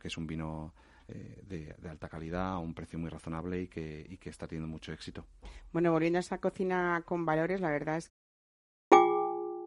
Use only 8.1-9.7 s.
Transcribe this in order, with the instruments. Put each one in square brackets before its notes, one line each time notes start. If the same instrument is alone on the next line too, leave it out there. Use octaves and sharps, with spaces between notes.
[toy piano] F4 G#4 G5 G#5 D6